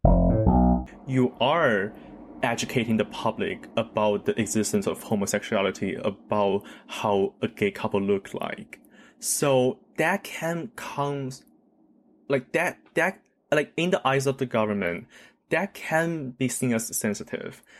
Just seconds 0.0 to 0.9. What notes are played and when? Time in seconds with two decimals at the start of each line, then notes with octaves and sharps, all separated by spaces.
0.04 F1
0.29 A2
0.46 B1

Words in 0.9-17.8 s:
You are educating the public about the existence of homosexuality, about how a gay couple look like. So that can come, like that, that, like in the eyes of the government, that can be seen as sensitive.